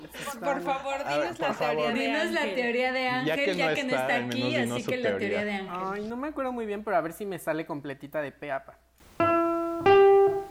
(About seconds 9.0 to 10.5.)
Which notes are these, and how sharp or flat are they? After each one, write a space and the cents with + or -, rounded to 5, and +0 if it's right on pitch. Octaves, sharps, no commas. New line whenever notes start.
E4 +30
G4 +10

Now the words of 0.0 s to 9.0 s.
se están- Por favor, ver, dinos la favor. teoría de Dinos la Ángel. teoría de Ángel, Ya ya que que no no, está, aquí, así que la teoría. teoría de Ángel. Ay, no me acuerdo muy bien, pero a ver si me sale completita de peapa.